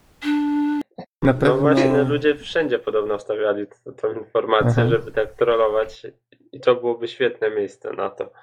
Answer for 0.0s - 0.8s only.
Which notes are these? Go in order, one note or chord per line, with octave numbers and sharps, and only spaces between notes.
D4